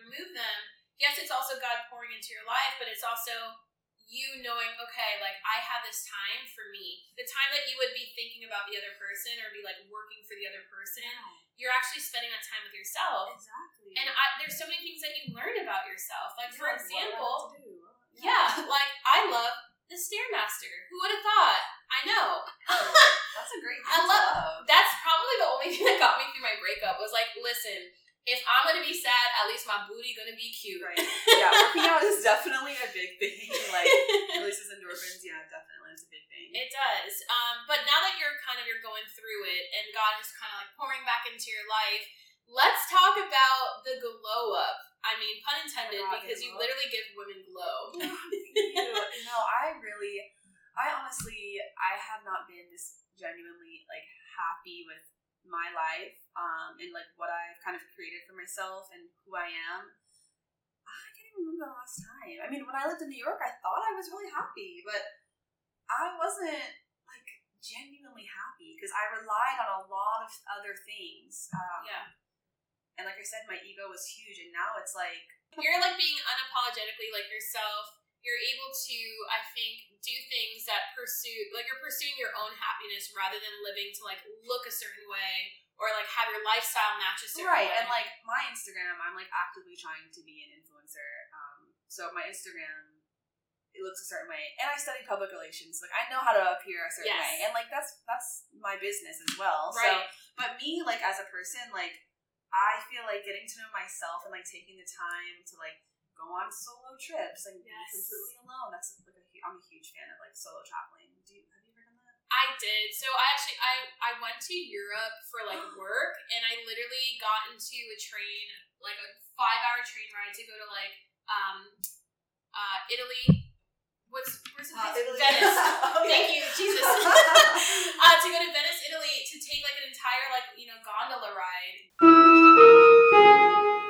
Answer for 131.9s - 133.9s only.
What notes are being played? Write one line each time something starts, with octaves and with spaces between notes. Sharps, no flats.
E4 E6
A#4 D#6
G#4